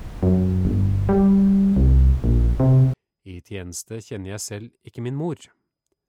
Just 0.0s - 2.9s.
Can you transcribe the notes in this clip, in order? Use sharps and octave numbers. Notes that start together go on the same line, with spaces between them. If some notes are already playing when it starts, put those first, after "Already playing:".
F#2
G1
G3
C2
A#1
C3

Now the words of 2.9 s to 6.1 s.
i tjeneste kjenner jeg selv ikke min mor.